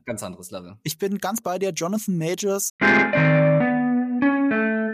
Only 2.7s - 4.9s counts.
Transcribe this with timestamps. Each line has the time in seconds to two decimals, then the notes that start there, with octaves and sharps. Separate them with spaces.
2.81 G#3 A3 C4 F4 G4 G#4
3.13 D#3 C4 D5
3.60 B3
4.22 C#4
4.51 A3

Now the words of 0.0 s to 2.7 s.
ganz anderes Level. Ich bin ganz bei dir. Jonathan Majors